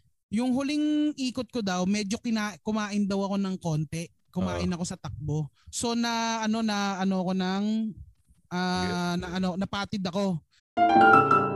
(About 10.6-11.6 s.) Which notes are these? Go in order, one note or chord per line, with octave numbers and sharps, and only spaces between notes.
A2 F5
G5
F3 A3
F6
C#3 E6
G3 E6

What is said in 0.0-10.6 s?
Yung huling ikot ko daw, medyo kina, kumain daw ako ng konti. Kumain ako sa takbo. So na ano na ano ko ng ah, na ano napatid ako.